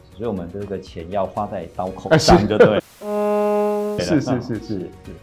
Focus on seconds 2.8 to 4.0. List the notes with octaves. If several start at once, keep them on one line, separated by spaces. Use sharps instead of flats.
G#3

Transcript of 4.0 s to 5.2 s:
是是是是。是。